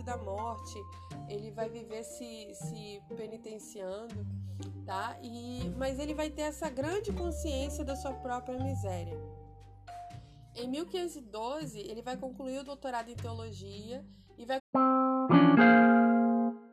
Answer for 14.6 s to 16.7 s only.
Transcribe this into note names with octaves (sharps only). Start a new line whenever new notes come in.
C4
E3 F3 G3 A3 C#4 D4
A#3 G#4 C5 F5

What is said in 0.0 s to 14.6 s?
da morte, ele vai viver se, se penitenciando, tá? E, mas ele vai ter essa grande consciência da sua própria miséria. Em 1512, ele vai concluir o doutorado em teologia e vai